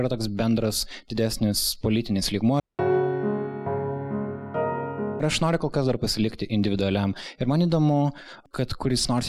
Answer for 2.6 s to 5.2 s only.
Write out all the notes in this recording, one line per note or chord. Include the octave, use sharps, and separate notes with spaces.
C#3 F#4
G#3
C#3
G#3
C#3 A#4 D#5
G#3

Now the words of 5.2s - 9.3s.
ir aš noriu kol kas dar pasilikti individualiam. Ir man įdomu, kad kuris nors